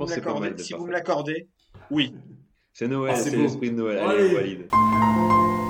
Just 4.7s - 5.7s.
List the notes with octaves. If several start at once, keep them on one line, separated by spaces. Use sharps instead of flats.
A2 C6
A2 C6
A#5
F3
C6
F3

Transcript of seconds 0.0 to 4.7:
me l'accordez, de si faire vous ça. me l'accordez, oui. C'est Noël, Ah, c'est l'esprit de Noël, allez, on valide.